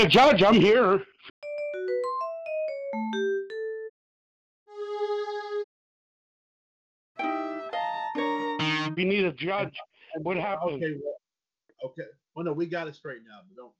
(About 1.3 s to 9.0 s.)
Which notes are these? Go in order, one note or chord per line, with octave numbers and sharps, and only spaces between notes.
D5
D5
F#4
B4
C6
E5
D#5
C#5
A3
G4
A4
G#4
D#4 E4 G4 E5 G5
D#5 F5 A5 A#5
D4 A#4 C#5 A#5
D#3 D#4